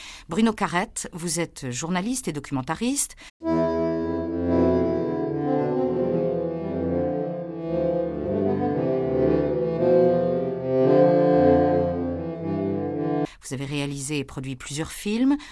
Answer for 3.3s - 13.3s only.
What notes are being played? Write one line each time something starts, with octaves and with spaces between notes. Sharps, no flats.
E2 E4
E2
F2
F2
B2 E4
E2
D3
D3
C4
B2 D4
C4
E2
F3
G3
E3 F3
E3
F2 G3
F3
E3
D3 F3
E3
E3
D2 F3
D2
G2 F3
A3
D3 B3
B3
C3 E3
D2
E3
E3
B2 F3
E2
C3
C3
D3 F3
D3
F2
F2
F2
E3
G2 E3
D3
F3
D3 E3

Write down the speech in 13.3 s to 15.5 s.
Vous avez réalisé et produit plusieurs films.